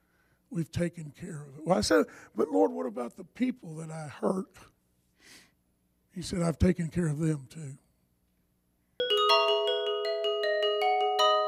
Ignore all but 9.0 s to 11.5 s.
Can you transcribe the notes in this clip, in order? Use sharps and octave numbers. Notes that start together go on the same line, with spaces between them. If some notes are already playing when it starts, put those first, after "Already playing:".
Already playing: B4
G#4
D#6
E5 A#5 C#6
G#4
B4
G#4
E5
G#4
D#5
G#4
F#5
G#4
D#5 B5 D#6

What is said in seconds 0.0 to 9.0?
We've taken care of it. Well, I said, But Lord, what about the people that I hurt? He said, I've taken care of them too.